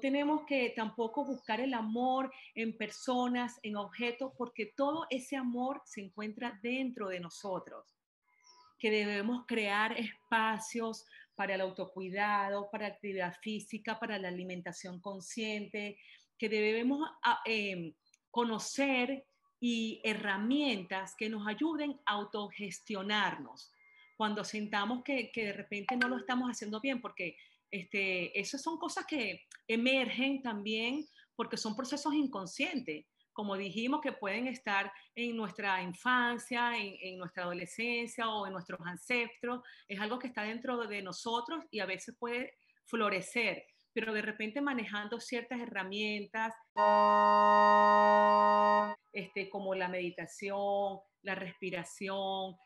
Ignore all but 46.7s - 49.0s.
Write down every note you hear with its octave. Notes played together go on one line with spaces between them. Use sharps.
G#3 A#5